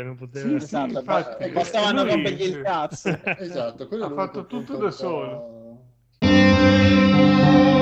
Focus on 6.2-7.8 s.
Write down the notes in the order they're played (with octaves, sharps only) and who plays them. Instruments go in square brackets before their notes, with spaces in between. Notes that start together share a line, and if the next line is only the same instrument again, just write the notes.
[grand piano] G2 [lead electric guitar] C4
[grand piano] G2
G2
D3
D3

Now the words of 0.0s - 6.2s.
non poteva... Sì, Esatto, infatti, e bastavano rompergli il cazzo. Esatto, Ha fatto tutto da solo.